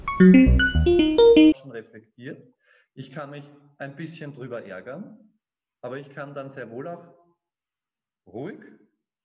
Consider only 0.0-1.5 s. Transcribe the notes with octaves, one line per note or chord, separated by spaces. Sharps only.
C#6
F#3
C4
B1
F#6
D#2
F4
D#4
A#4
D#4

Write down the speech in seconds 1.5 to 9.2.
schon reflektiert. Ich kann mich ein bisschen drüber ärgern, aber ich kann dann sehr wohl auch ruhig